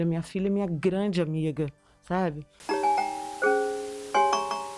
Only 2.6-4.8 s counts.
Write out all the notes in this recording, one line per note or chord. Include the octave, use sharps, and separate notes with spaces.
D#4 G4 C#5 A#5
G#5
G5 A#5
C#4 G#4 C5
G4 C#5 G#5 C6
A#5 C#6
A#5 C#6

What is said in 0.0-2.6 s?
Minha filha é minha grande amiga, sabe?